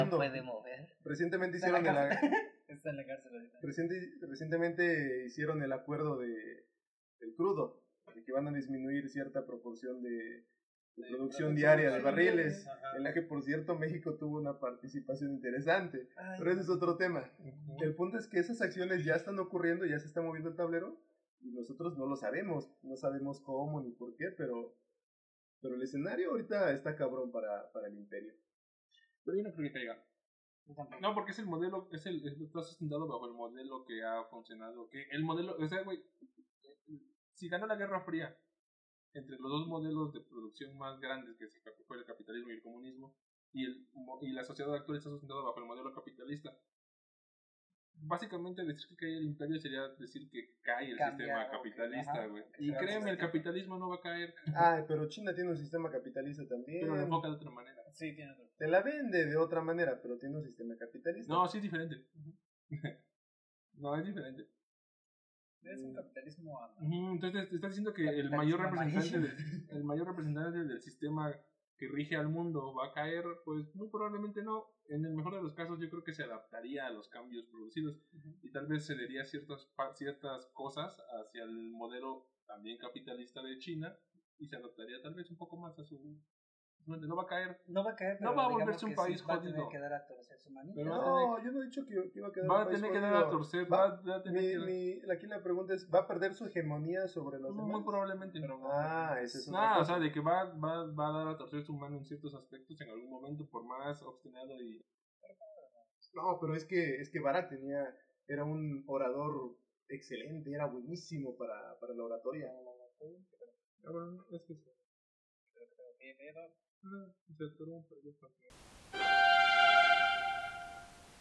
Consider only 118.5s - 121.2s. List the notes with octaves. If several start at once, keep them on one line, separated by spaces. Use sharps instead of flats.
F5 G5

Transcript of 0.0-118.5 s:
No lo puede mover. Recientemente hicieron el Está en la cárcel recientemente hicieron el acuerdo de del crudo, de que van a disminuir cierta proporción de, producción diaria de barriles, en la que por cierto México tuvo una participación interesante, pero ese es otro tema. El punto es que esas acciones ya están ocurriendo, ya se está moviendo el tablero, y nosotros no lo sabemos, no sabemos cómo ni por qué, pero, pero el escenario ahorita está cabrón para, para el imperio. Pero yo no creo que caiga. No, porque es el modelo, es el, está sustentado bajo el modelo que ha funcionado, que el modelo, o sea, güey, si ganó la Guerra Fría, entre los dos modelos de producción más grandes que fue el capitalismo y el comunismo, y, el, y la sociedad actual está sustentada bajo el modelo capitalista, básicamente decir que cae el imperio sería decir que cae el sistema capitalista, güey. Y créeme, el capitalismo no va a caer. Ah, pero China tiene un sistema capitalista también. Pero lo enfoca de otra manera. Sí, tiene otro. Te la vende de otra manera, pero tiene un sistema capitalista. No, sí es diferente. no, es diferente. Es un capitalismo. Entonces te estás diciendo que el mayor representante del, el mayor representante del sistema que rige al mundo va a caer, pues muy probablemente no. En el mejor de los casos yo creo que se adaptaría a los cambios producidos y tal vez cedería ciertas, ciertas cosas hacia el modelo también capitalista de China y se adaptaría tal vez un poco más a su No va a caer. No va a caer, No pero va a volverse un país sí va a tener jodido. que dar a torcer su. Pero- No, yo no he dicho que, que iba a quedar Va un a tener que dar a jodido. torcer. Va- Va, va a tener Mi, que. mi, aquí la pregunta es, ¿va a perder su hegemonía sobre los Muy demás? probablemente. Ah, ese es No, otra o sea, de que va, va, va a dar a torcer su mano en ciertos aspectos en algún momento, por más obstinado y. No, pero es que, es que Barack tenía, era un orador excelente, era buenísimo para, para la oratoria. Ah, bueno, es que sí. ¿Qué pedo? Se atoró, pero ya está.